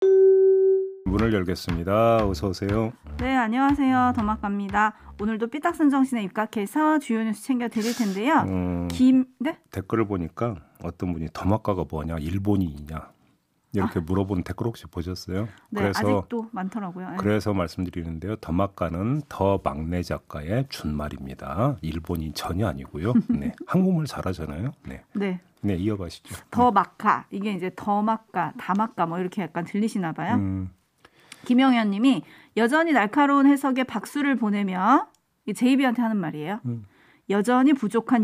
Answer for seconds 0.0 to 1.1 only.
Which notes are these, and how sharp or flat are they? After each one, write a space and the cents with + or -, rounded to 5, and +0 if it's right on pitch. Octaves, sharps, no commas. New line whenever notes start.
G4 -40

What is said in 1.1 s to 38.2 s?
문을 열겠습니다. 어서 오세요. 네, 안녕하세요. 더마카입니다. 오늘도 삐딱선 정신에 입각해서 주요 뉴스 챙겨 드릴 텐데요. 음, 김, 네? 댓글을 보니까 어떤 분이 더마카가 뭐냐, 일본이냐 이렇게 물어보는 댓글 혹시 보셨어요? 네, 아직도 많더라고요. 네. 그래서 말씀드리는데요. 더마카는 더 막내 작가의 준말입니다. 일본이 전혀 아니고요. 네, 한국말 잘하잖아요. 네, 네. 네 이어가시죠. 더 마카. 이게 이제 더 마카, 다마카 뭐 이렇게 약간 들리시나 봐요. 음, 김영현 님이 여전히 날카로운 해석에 박수를 보내며 이 제이비한테 하는 말이에요. 음. 여전히 부족한